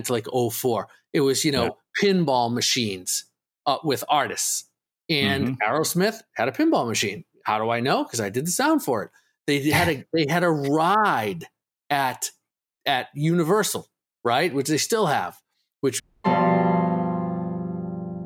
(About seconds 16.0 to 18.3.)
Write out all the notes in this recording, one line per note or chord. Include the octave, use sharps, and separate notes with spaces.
G2 B2 F3 G3 A5 C6